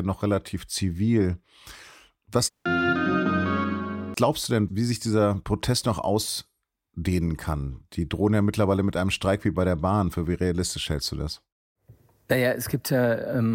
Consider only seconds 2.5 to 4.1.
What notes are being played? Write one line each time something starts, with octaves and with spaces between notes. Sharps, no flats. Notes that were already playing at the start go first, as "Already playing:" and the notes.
F2 F4
C#3
D#4
F#3
F#2 D#4
G#3 C#4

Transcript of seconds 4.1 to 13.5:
glaubst du denn, wie sich dieser Protest noch ausdehnen kann? Die drohen ja mittlerweile mit einem Streik wie bei der Bahn. Für wie realistisch hältst du das? Naja, es gibt ja ähm,